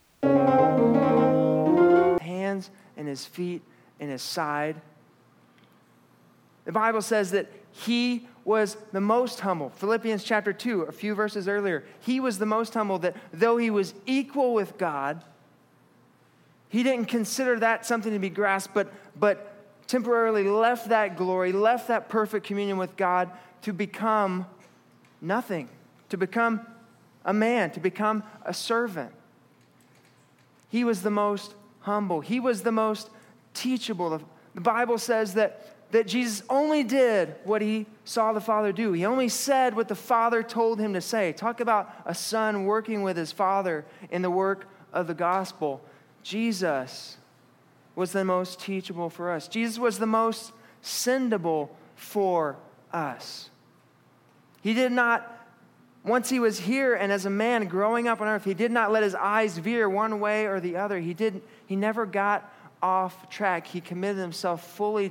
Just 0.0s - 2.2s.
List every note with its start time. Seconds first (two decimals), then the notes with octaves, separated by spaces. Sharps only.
0.23 C#3 C#4
0.36 C4
0.47 C4
0.58 D#3 C4
0.77 A#3
0.94 C#4
1.02 C4
1.09 A#3
1.17 C4
1.66 F3 D#4
1.77 F4
1.90 F4
1.96 F#4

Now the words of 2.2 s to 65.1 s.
hands, in his feet, in his side the Bible says that he was the most humble. Philippians chapter 2, a few verses earlier, he was the most humble that though he was equal with God, he didn't consider that something to be grasped, but, but temporarily left that glory, left that perfect communion with God to become nothing, to become a man, to become a servant. He was the most humble, he was the most teachable. The Bible says that that Jesus only did what he saw the Father do. He only said what the Father told him to say. Talk about a son working with his Father in the work of the gospel. Jesus was the most teachable for us, Jesus was the most sendable for us. He did not, once he was here and as a man growing up on earth, he did not let his eyes veer one way or the other. He, didn't, he never got off track. He committed himself fully